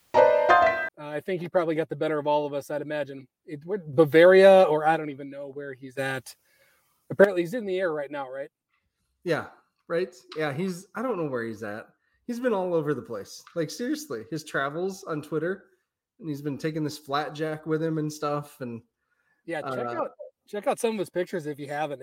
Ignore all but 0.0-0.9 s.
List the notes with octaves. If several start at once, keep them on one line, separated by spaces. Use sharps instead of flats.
B4 C5 D5 D#5 A5 A#5
F5 F#5 C6 D#6 G6 A6
E5 B6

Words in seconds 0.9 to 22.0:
Uh, I think he probably got the better of all of us. I'd imagine it, Bavaria, or I don't even know where he's at. Apparently, he's in the air right now, right? Yeah, right. Yeah, he's. I don't know where he's at. He's been all over the place. Like seriously, his travels on Twitter and he's been taking this flat jack with him and stuff. And yeah, check uh, out check out some of his pictures if you haven't.